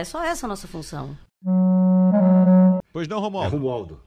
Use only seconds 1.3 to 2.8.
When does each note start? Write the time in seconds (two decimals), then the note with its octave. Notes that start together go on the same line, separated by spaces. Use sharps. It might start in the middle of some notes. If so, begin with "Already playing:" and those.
1.44 F#3
2.12 G#3
2.20 F#3
2.45 F#3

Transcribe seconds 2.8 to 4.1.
Pois não, Romualdo. É Romualdo.